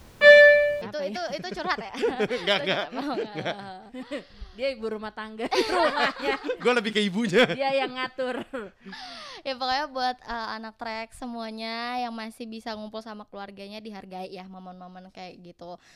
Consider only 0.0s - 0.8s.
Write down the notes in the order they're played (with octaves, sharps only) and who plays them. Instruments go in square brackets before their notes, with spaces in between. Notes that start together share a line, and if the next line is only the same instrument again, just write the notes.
[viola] D5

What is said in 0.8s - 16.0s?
Itu ya? itu itu curhat ya? Enggak, enggak. Dia ibu rumah tangga rumahnya. Gue lebih ke ibunya. Dia yang ngatur. ya pokoknya buat uh, anak trek semuanya yang masih bisa ngumpul sama keluarganya dihargai ya momen-momen kayak gitu